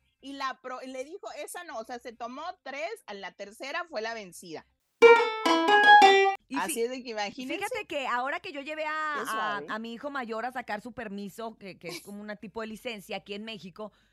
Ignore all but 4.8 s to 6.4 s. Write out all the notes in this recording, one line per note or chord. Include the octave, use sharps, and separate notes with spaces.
A#4
A4
E4
G#4
G#5
G4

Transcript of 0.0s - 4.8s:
y la pro- y le dijo, esa no, o sea, se tomó tres, a la tercera fue la vencida.